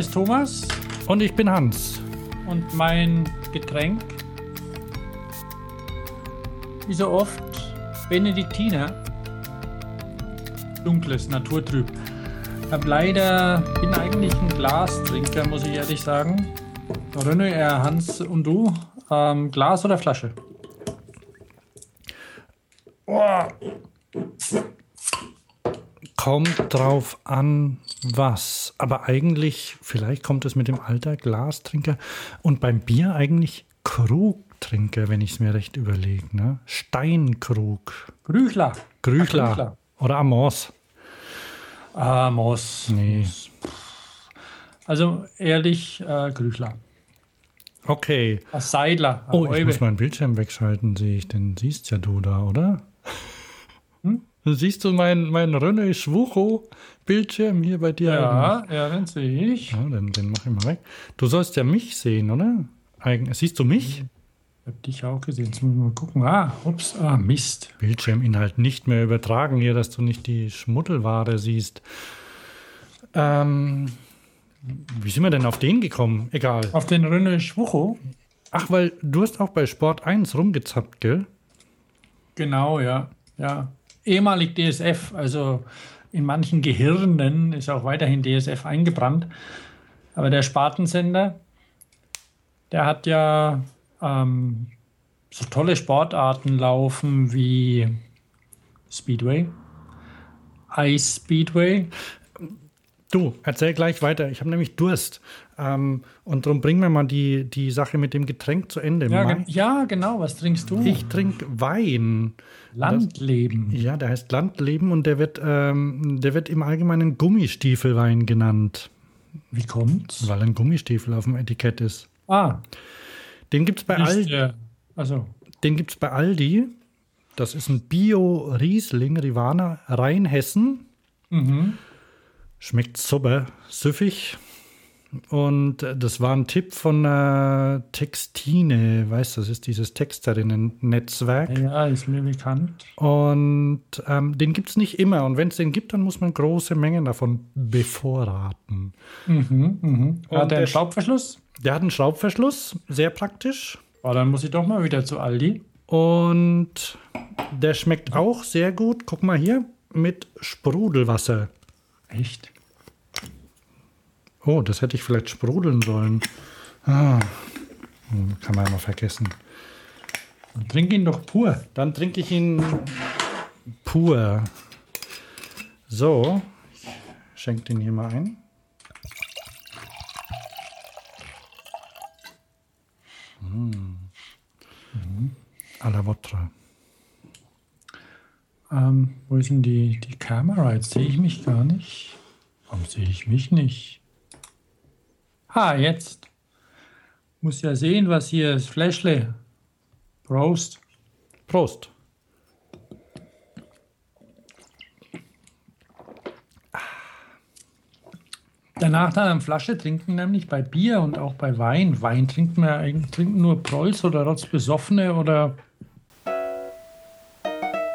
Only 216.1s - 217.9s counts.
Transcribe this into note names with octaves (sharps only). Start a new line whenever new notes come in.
C#4 F#4 B4 E5
D#4 A#4 D#5
F#5
E5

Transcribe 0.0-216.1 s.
ist Thomas Und ich bin Hans. und mein Getränk, wie so oft, Benediktiner. Dunkles, naturtrüb. Ich hab leider, bin eigentlich ein Glastrinker, muss ich ehrlich sagen. René, äh, Hans und du, ähm, Glas oder Flasche? Kommt drauf an, was. Aber eigentlich, vielleicht kommt es mit dem Alter Glastrinker und beim Bier eigentlich Krugtrinker, wenn ich es mir recht überlege. Ne? Steinkrug. Grüchler. Grüchler. Grüchler. Oder Amos. Moos. Nee. Also ehrlich, äh, Grüchler. Okay. Ein Seidler. ein Oh, ich Eube. muss meinen Bildschirm wegschalten, sehe ich. Den siehst ja du da, oder? Hm? Siehst du meinen mein René Schwucho-Bildschirm hier bei dir? Ja, ja, den sehe ich. Ja, den, den mach ich mal weg. Du sollst ja mich sehen, oder? Eigen, siehst du mich? Ich habe dich auch gesehen. Jetzt muss ich mal gucken. Ah, ups, ah, Mist. Bildschirminhalt nicht mehr übertragen hier, dass du nicht die Schmuddelware siehst. Ähm, wie sind wir denn auf den gekommen? Egal. Auf den René Schwucho? Ach, weil du hast auch bei Sport 1 rumgezappt, gell? Genau, ja. ja. Ehemalig DSF, also in manchen Gehirnen ist auch weiterhin DSF eingebrannt. Aber der Spartensender, der hat ja ähm, so tolle Sportarten laufen wie Speedway, Ice Speedway. Du, erzähl gleich weiter. Ich habe nämlich Durst. Ähm, und darum bringen wir mal die, die Sache mit dem Getränk zu Ende. Ja, ge- ja genau. Was trinkst du? ich trinke Wein. Landleben. Ja, der heißt Landleben und der wird, ähm, der wird im Allgemeinen Gummistiefelwein genannt, Wie kommt's? weil ein Gummistiefel auf dem Etikett ist. Ah, Den gibt es bei, Aldi, äh, also den gibt's bei Aldi. Das ist ein Bio-Riesling, Rivana, Rheinhessen. mhm. Schmeckt super, süffig. Und äh, das war ein Tipp von äh, Textine, weißt du, das ist dieses Texterinnen-Netzwerk. ja, ist mir bekannt. Und ähm, den gibt es nicht immer. Und wenn es den gibt, dann muss man große Mengen davon bevorraten. Mhm, mhm. Und Hat er der- einen Schraubverschluss? Der hat einen Schraubverschluss, sehr praktisch. Oh, dann muss ich doch mal wieder zu Aldi. Und der schmeckt auch sehr gut. Guck mal hier, mit Sprudelwasser. Echt? Oh, das hätte ich vielleicht sprudeln sollen. Ah, hm, kann man ja mal vergessen. Trink ihn doch pur. Dann trinke ich ihn pur. So, ich schenke den hier mal ein. Mm. A la votre. Ähm, wo ist denn die, die Kamera? Jetzt sehe ich mich gar nicht. Warum sehe ich mich nicht? Ha, jetzt. Muss ja sehen, was hier ist. Fläschle. Prost. Prost. Der Nachteil am Flasche trinken nämlich bei Bier und auch bei Wein. Wein trinkt man ja eigentlich trinken nur Prolls oder Rotzbesoffene oder